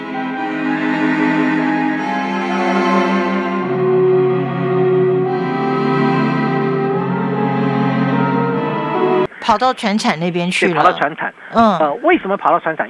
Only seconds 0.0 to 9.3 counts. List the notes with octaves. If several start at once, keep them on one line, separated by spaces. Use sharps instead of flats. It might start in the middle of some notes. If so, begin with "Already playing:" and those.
Already playing: E3 G#3 C4 E4
G5
E3 G#3 C4 D#4 G5
G#5
A5
G#5
G3 C4 F4 A4
G5
F#5
C#5
C#5
C5
C#3 F3 A#3 F#4
F#4
D3 F3 A3 C4 E4 G4
C#3 F#3 A3 C4 G#4
A4
A#4
A4
G#4
A#4
D#3 G#3 B3 E4 A4
F#4